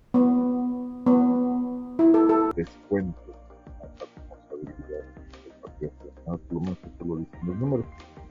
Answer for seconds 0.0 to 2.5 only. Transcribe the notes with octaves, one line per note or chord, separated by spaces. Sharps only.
B3
B3
E4
A4
A4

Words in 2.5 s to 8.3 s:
descuento Nacional, por lo menos eso lo dicen los números